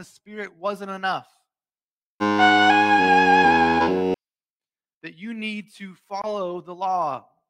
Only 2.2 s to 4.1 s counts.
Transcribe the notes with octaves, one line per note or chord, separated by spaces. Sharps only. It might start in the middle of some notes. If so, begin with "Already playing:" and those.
Already playing: G#2
F#5
G#5
F#2
E2
E2
F#2